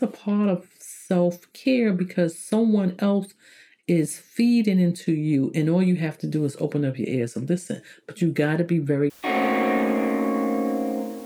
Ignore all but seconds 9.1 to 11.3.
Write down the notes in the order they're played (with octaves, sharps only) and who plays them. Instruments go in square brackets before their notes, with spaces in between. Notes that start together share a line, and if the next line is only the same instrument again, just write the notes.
[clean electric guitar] A3 A#3 C4 C#4 D#4 F#4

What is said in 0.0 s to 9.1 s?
a part of self care because someone else is feeding into you, and all you have to do is open up your ears and listen. But you got to be very